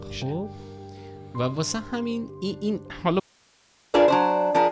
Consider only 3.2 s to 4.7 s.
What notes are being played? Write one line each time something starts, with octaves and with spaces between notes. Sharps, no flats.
D4 F4 G#4 A#4 B4 D5
F#3 D4 C5
F3 D4 G#4 A#4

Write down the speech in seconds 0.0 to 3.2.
میشه. خب. و واسه همین این, این حالا